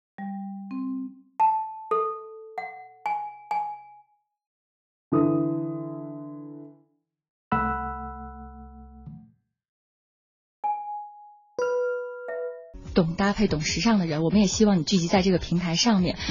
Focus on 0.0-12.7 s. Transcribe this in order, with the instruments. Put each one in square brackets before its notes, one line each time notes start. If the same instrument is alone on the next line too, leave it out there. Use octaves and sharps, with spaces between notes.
[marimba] G3
C4
[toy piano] A5
A4
F#5
G#5
G#5
[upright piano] D3 E3 D#6
[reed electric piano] C2 A3 F#5 B5 E6 F#6
[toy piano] G#5
[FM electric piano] B4 F6
[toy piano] E5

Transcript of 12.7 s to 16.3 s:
懂搭配、懂时尚的人，我们也希望你聚集在这个平台上面。